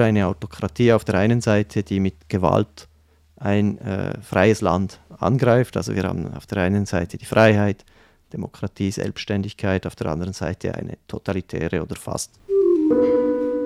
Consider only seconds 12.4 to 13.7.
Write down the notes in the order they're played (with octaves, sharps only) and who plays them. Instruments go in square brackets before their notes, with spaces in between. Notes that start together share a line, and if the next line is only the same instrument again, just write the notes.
[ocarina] G4
F4
D#4
[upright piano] B3 [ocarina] D4
[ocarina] D4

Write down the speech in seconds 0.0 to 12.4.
eine Autokratie auf der einen Seite, die mit Gewalt ein äh, freies Land angreift. Also wir haben auf der einen Seite die Freiheit, Demokratie, Selbstständigkeit, auf der anderen Seite eine totalitäre oder fast